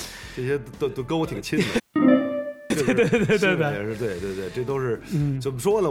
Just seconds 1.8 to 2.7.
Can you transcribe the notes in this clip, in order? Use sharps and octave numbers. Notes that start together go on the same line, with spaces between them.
D#4
C4
D5